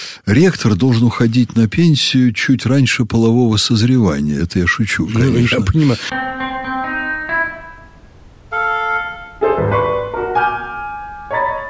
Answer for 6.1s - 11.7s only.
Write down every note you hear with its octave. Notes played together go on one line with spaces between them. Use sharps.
C4
C4
C4
D#4
E4
A4 F5
G#4 A4 C5
G#1 B4
B4 D5 C6 C#6
F#4 A#4
G#5 D6 F6 G6
C#5 D#5 A#5 B5 A6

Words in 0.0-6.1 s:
ректор должен уходить на пенсию чуть раньше полового созревания. Это я шучу, ну, конечно. Ну, я понимаю.